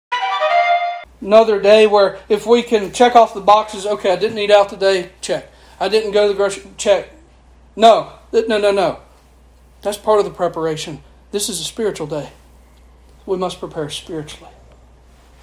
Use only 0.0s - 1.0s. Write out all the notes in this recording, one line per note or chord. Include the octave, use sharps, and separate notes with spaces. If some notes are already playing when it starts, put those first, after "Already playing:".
B5
G5
D6
D#5
F5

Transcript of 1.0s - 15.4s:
another day where if we can check off the boxes, okay, I didn't eat out today, check. I didn't go to the grocery, check. No, no, no, no. That's part of the preparation. This is a spiritual day. We must prepare spiritually.